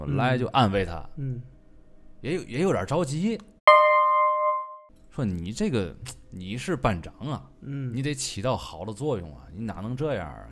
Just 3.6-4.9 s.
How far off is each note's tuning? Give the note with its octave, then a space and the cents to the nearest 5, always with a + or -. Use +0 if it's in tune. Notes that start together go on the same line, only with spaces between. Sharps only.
D#5 -40 C6 +0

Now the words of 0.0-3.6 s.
嗯来就安慰他，嗯也有也有点着急，